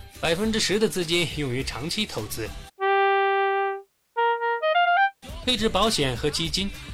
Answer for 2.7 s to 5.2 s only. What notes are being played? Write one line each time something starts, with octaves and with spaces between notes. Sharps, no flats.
G4
A#4
A#4
D#5
F5
F5
G5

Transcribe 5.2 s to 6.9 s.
配置保险和基金；